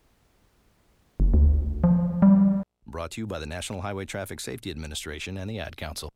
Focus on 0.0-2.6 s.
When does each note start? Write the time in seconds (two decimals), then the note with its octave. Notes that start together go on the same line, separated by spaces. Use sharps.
1.20 F#1
1.34 D2
1.84 F3
2.22 G3